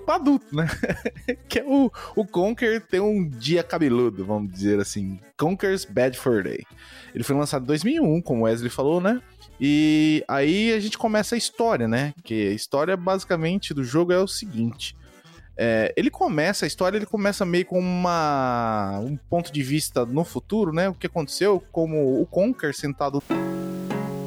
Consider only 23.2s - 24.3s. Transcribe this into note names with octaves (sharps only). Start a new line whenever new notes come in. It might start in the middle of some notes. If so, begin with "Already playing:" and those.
C#3 F#3 E4
C#3 F#3 G#3